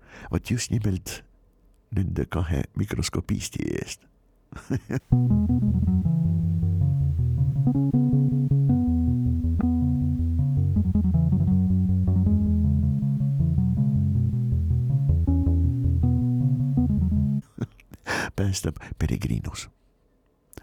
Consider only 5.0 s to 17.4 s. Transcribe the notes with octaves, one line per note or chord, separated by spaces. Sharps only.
B2 B3
E2 G#3
B2 B3
G#3
E2
F#3
G#3
F#2 F#3
C#3 E3
F#2
F#2
F#2
C#3
E2
B2
C#3
C#3
B3
C#3 C#4
C#3 B3
C#3
C#3
C#3
F#2 B3
E2
B2
E2
E2
G#3
E2 B3
C#3
E2
E2
C#3
F#2
E2 G#3
F#3
E2 G#3
F#3
C#3 E3
F#2 F#3
E3
F#2 F#3
F#2
F#2
F#2
F#3
E2 G#3
E2
C#3
C#3
C#3
C#3
E2 E3
B2 F#3
C#3 G#3
F#2
B2
B2
E2
B2
C#3
E2
E2 C#4
E2
B2
E2
B2 B3
B2
C#3
C#3
E2 B3
G#3
E2 F#3
C#3 G#3